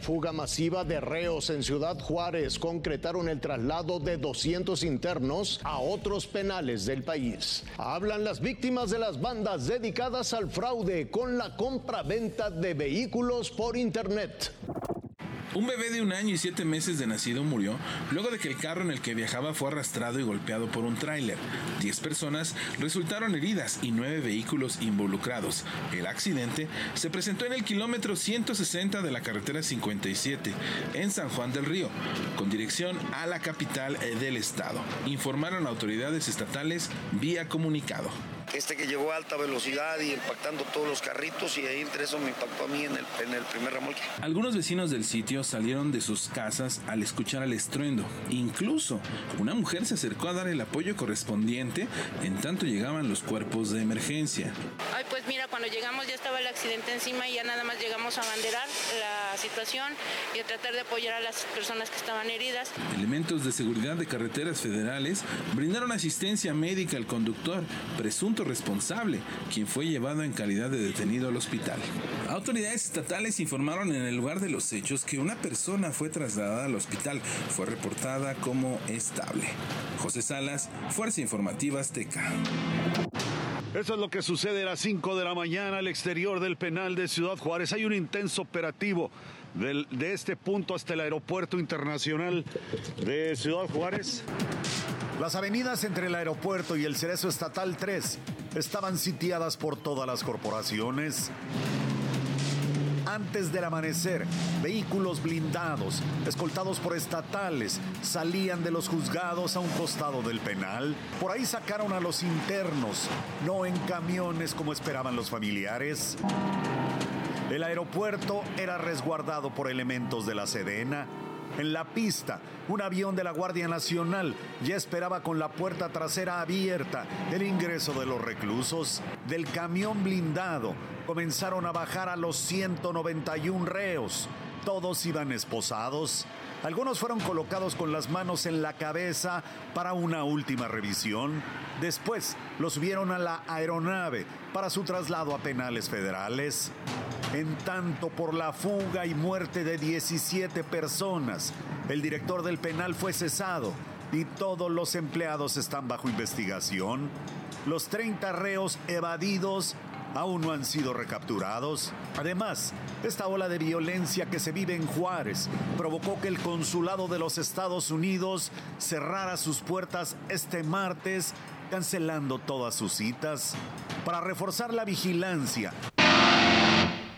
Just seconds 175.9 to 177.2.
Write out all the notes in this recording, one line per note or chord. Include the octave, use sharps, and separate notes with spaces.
F2 A2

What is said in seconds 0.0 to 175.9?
fuga masiva de reos en Ciudad Juárez, concretaron el traslado de 200 internos a otros penales del país. Hablan las víctimas de las bandas dedicadas al fraude con la compra-venta de vehículos por Internet. Un bebé de un año y siete meses de nacido murió luego de que el carro en el que viajaba fue arrastrado y golpeado por un tráiler. Diez personas resultaron heridas y nueve vehículos involucrados. El accidente se presentó en el kilómetro 160 de la carretera 57 en San Juan del Río, con dirección a la capital del estado, informaron autoridades estatales vía comunicado este que llegó a alta velocidad y impactando todos los carritos y ahí entre eso me impactó a mí en el, en el primer remolque. Algunos vecinos del sitio salieron de sus casas al escuchar el estruendo. Incluso una mujer se acercó a dar el apoyo correspondiente en tanto llegaban los cuerpos de emergencia. Ay, pues mira, cuando llegamos ya estaba el accidente encima y ya nada más llegamos a banderar la situación y a tratar de apoyar a las personas que estaban heridas. Elementos de seguridad de carreteras federales brindaron asistencia médica al conductor, presunto responsable, quien fue llevado en calidad de detenido al hospital. Autoridades estatales informaron en el lugar de los hechos que una persona fue trasladada al hospital. Fue reportada como estable. José Salas, Fuerza Informativa Azteca. Eso es lo que sucede a las 5 de la mañana al exterior del penal de Ciudad Juárez. Hay un intenso operativo de este punto hasta el aeropuerto internacional de Ciudad Juárez. Las avenidas entre el aeropuerto y el Cerezo Estatal 3 estaban sitiadas por todas las corporaciones. Antes del amanecer, vehículos blindados, escoltados por estatales, salían de los juzgados a un costado del penal. Por ahí sacaron a los internos, no en camiones como esperaban los familiares. El aeropuerto era resguardado por elementos de la Sedena en la pista, un avión de la Guardia Nacional ya esperaba con la puerta trasera abierta el ingreso de los reclusos. Del camión blindado comenzaron a bajar a los 191 reos. Todos iban esposados. Algunos fueron colocados con las manos en la cabeza para una última revisión. Después los subieron a la aeronave para su traslado a penales federales. En tanto, por la fuga y muerte de 17 personas, el director del penal fue cesado y todos los empleados están bajo investigación. Los 30 reos evadidos aún no han sido recapturados. Además, esta ola de violencia que se vive en Juárez provocó que el consulado de los Estados Unidos cerrara sus puertas este martes, cancelando todas sus citas. Para reforzar la vigilancia,